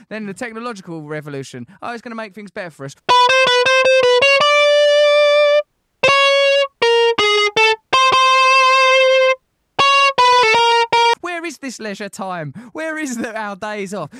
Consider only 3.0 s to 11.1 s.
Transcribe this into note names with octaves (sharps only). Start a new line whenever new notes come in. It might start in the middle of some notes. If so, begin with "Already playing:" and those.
B4
C5
B4
C5
C5
B4
C#5
D5
C5
C#5
A#4
G#4
A4
C5
C5
C#5
B4
A4
A#4
A#4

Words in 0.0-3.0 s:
Then the technological revolution. Oh, it's going to make things better for us.